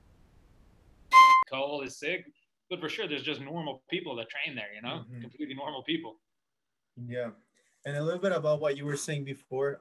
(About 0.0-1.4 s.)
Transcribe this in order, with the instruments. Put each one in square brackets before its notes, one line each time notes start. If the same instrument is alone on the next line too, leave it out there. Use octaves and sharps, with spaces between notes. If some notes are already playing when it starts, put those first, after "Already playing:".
[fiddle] C6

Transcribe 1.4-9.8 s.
Cole is sick, but for sure, there's just normal people that train there. You know, mm-hmm. completely normal people. Yeah, and a little bit about what you were saying before.